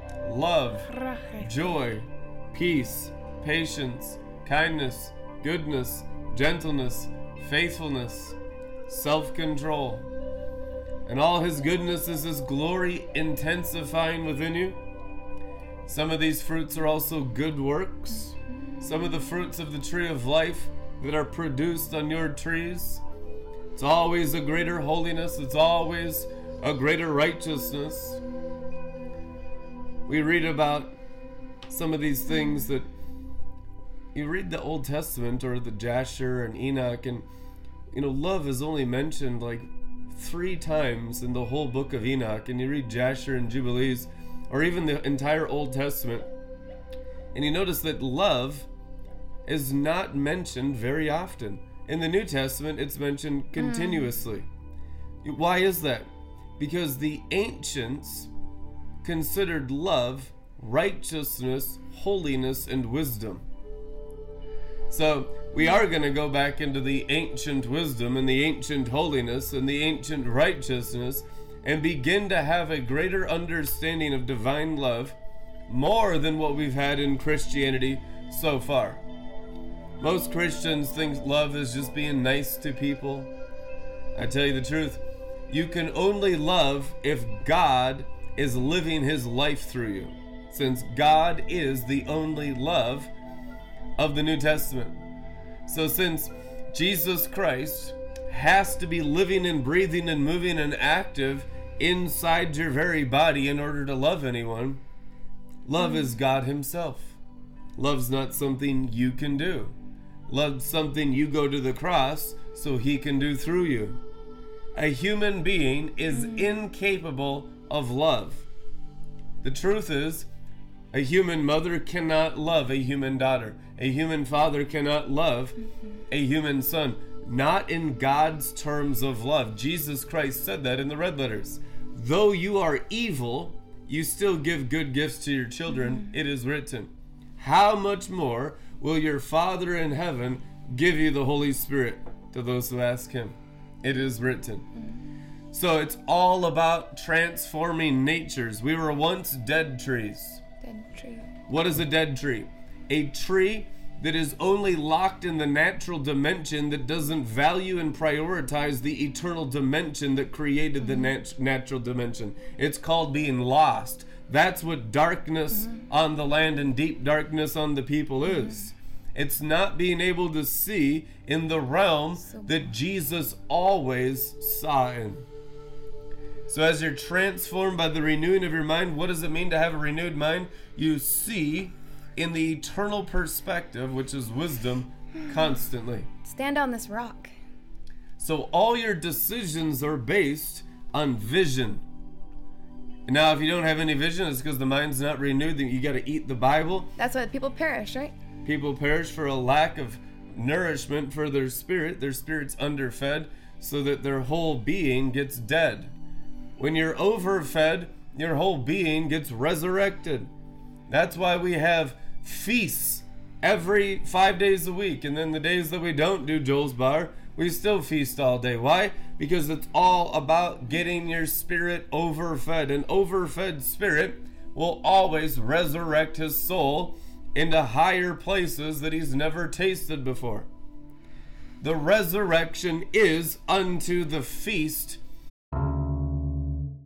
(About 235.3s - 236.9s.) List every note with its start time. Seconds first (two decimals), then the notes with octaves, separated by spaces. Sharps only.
235.52 D2 C#3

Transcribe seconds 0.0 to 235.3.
love, joy, peace, patience, kindness, goodness, gentleness, faithfulness, self control. And all His goodness is His glory intensifying within you. Some of these fruits are also good works. Some of the fruits of the tree of life that are produced on your trees. It's always a greater holiness, it's always a greater righteousness. We read about some of these things that you read the Old Testament or the Jasher and Enoch, and you know, love is only mentioned like three times in the whole book of Enoch, and you read Jasher and Jubilees, or even the entire Old Testament, and you notice that love is not mentioned very often. In the New Testament, it's mentioned hmm. continuously. Why is that? Because the ancients considered love righteousness, holiness, and wisdom. So, we are going to go back into the ancient wisdom and the ancient holiness and the ancient righteousness and begin to have a greater understanding of divine love more than what we've had in Christianity so far. Most Christians think love is just being nice to people. I tell you the truth, you can only love if God is living his life through you, since God is the only love of the New Testament. So, since Jesus Christ has to be living and breathing and moving and active inside your very body in order to love anyone, love is God Himself. Love's not something you can do. Love's something you go to the cross so He can do through you. A human being is incapable of love. The truth is, a human mother cannot love a human daughter. A human father cannot love a human son. Not in God's terms of love. Jesus Christ said that in the red letters. though you are evil, you still give good gifts to your children. Mm-hmm. It is written. How much more will your Father in heaven give you the Holy Spirit to those who ask him? It is written. Mm-hmm. So it's all about transforming natures. We were once dead trees. Dead tree. What is a dead tree? A tree that is only locked in the natural dimension that doesn't value and prioritize the eternal dimension that created the mm-hmm. nat- natural dimension. It's called being lost. That's what darkness mm-hmm. on the land and deep darkness on the people mm-hmm. is. It's not being able to see in the realm that Jesus always saw in. So, as you're transformed by the renewing of your mind, what does it mean to have a renewed mind? You see in the eternal perspective, which is wisdom, constantly. Stand on this rock. So, all your decisions are based on vision. Now, if you don't have any vision, it's because the mind's not renewed, then you got to eat the Bible. That's why people perish, right? People perish for a lack of nourishment for their spirit. Their spirit's underfed, so that their whole being gets dead. When you're overfed, your whole being gets resurrected. That's why we have feasts every five days a week. And then the days that we don't do Joel's Bar, we still feast all day. Why? Because it's all about getting your spirit overfed. An overfed spirit will always resurrect his soul into higher places that he's never tasted before. The resurrection is unto the feast